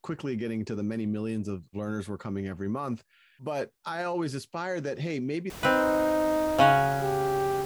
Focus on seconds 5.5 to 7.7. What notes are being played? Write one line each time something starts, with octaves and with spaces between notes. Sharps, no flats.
C4 D#4 B4
C#3 C#4 F#4
G4